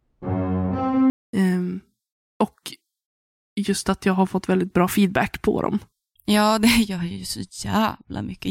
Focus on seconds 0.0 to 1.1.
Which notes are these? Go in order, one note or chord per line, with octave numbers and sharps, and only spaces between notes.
F#2
C4